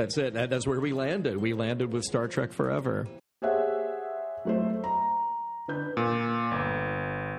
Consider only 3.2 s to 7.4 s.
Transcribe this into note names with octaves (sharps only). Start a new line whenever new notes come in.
G4 G#4 C5 C#5 E5 F#5
F#3 A3 C5
A#5
D3 B4 G6
A#2
G1